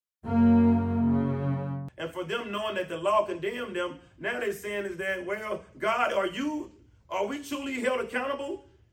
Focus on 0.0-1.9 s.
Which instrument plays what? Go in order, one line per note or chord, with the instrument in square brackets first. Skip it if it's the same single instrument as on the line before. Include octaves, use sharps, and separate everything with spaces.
[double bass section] F#2 C#3 A#3
C#3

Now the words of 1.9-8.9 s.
And for them knowing that the law condemned them, now they're saying is that, well, God, are you, are we truly held accountable?